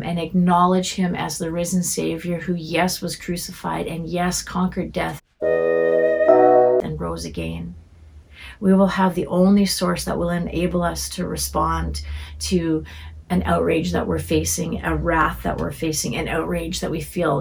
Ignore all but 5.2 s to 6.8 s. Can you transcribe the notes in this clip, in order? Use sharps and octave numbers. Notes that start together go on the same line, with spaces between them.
E2 D#5
B2 D#4 F#4 E5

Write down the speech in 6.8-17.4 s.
and rose again, we will have the only source that will enable us to respond to an outrage that we're facing, a wrath that we're facing, an outrage that we feel